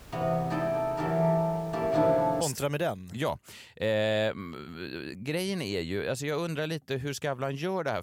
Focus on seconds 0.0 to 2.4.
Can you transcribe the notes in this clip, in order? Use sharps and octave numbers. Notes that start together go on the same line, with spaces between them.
E2 C3 B3 A#5
D#4 E4 A4 D5 D#5 G5
E3 F#3 G4 A4 A#4
A#3 C#4 E4 G4 A4
C3 D#3 F3 D4 E4 A4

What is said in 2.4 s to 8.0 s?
kontra med den. Ja. Eh, grejen är ju, alltså jag undrar lite hur Skavlan gör det här.